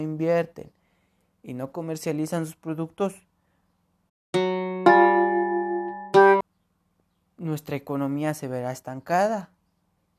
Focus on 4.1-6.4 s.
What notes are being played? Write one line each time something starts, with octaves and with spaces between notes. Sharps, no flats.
F#3
G3 F4 G#5 A6
G3 G4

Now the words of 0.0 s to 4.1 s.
invierten y no comercializan sus productos,